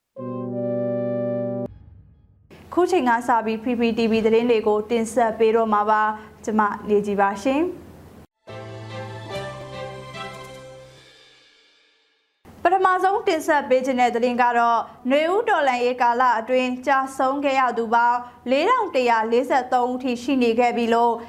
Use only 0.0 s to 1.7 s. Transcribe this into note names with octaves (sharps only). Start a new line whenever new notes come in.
B2 G3 C5
D5